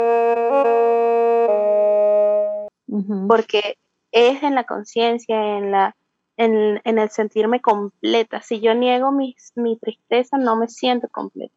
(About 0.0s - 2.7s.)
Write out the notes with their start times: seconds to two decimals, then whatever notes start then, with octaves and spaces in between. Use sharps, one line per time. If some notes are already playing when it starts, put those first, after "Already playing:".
Already playing: A#3
0.36 A#3
0.50 C#4
0.64 A#3
1.48 G#3